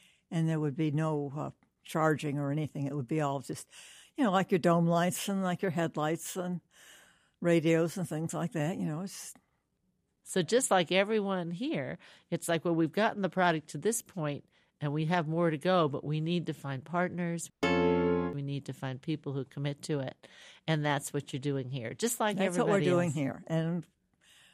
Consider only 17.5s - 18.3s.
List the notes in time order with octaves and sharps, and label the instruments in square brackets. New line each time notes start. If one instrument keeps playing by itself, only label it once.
[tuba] F2 [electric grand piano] C#4 F4 C#5 [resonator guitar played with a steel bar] A4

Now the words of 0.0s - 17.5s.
and there would be no uh, charging or anything. It would be all just, you know, like your dome lights and like your headlights and radios and things like that. You know, it's So just like everyone here, it's like, well, we've gotten the product to this point and we have more to go, but we need to find partners.